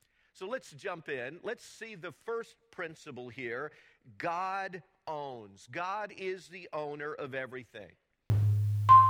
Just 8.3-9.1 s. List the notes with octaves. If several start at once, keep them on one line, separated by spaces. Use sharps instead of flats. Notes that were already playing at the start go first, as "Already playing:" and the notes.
Already playing: G#2
C6